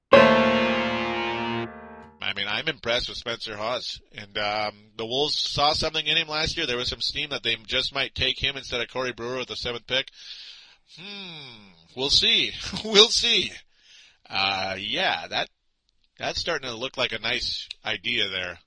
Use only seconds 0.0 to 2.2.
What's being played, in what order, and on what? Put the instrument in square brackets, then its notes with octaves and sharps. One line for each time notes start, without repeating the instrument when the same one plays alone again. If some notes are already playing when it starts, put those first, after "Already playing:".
[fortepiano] D#2 A3 [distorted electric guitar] A#2 F4 [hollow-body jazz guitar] C5 [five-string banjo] C#5